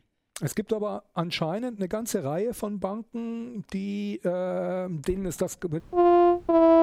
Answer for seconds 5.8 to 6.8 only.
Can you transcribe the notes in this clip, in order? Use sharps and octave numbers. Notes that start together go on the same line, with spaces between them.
F4
E4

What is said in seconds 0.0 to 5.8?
Es gibt aber anscheinend eine ganze Reihe von Banken, die äh, denen ist das mit